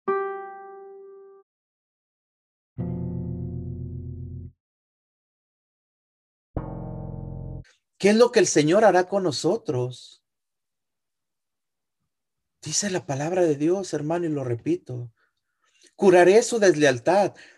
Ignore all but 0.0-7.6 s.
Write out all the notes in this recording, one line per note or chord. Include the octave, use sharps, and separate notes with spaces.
G4
F1 B2 F3
F1 A2 D#3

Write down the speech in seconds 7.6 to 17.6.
¿Qué es lo que el Señor hará con nosotros? Dice la palabra de Dios, hermano, y lo repito. Curaré su deslealtad,